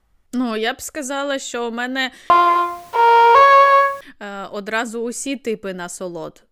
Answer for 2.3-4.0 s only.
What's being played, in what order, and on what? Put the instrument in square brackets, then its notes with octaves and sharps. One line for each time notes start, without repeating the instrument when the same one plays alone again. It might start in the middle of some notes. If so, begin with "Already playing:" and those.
Already playing: [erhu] F4
A#4
C#5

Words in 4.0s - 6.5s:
е, одразу усі типи насолод.